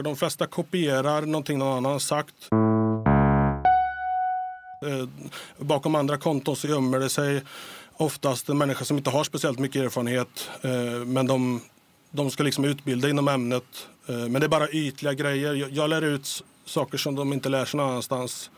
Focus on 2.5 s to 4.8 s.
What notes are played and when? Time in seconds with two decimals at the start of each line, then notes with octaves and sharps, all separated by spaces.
2.52 A2
3.06 C#2
3.65 F#5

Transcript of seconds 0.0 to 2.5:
De flesta kopierar någonting någon annan sagt.